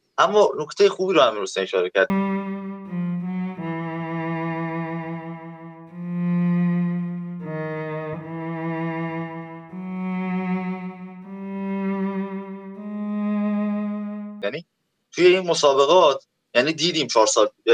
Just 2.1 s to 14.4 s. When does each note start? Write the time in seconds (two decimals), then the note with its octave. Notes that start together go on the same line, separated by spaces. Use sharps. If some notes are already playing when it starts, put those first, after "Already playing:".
Already playing: G3
2.87 F3
3.25 F#3
3.63 E3
5.92 F3
7.44 D#3
8.21 E3
9.74 F#3
11.26 G3
12.79 G#3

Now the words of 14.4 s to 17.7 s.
یعنی توی این مسابقات یعنی دیدیم چهار سال